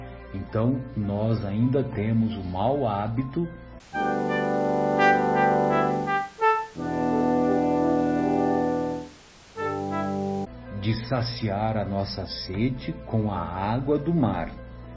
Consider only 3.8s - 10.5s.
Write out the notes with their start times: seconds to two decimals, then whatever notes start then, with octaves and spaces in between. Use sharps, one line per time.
3.93 D2 D3 G3 B3 D4 G5
4.29 D5
5.00 G4
5.35 G4
5.70 E4
6.06 G4
6.40 A4
6.76 E2 B2 B3 D4
7.11 A4
7.46 G4
7.82 E4
8.17 G4
9.57 G2 D3 G3 A4
9.92 E4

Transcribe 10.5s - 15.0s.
de saciar a nossa sede com a água do mar.